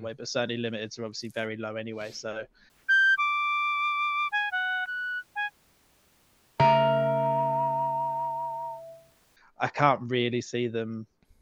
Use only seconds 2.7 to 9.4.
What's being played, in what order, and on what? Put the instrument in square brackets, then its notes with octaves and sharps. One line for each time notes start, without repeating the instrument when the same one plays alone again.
[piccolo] G6
D6
G#5
F#5
F#6
G#5
[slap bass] C#3 A3 [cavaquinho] A#4 [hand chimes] E5 [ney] A#5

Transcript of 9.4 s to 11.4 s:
I can't really see them